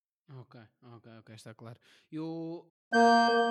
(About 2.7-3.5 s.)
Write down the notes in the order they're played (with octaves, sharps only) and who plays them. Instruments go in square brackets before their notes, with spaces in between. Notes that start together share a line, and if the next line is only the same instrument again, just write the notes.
[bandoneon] A#3 G6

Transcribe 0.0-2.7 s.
Ok, ok, ok, está claro. Eu,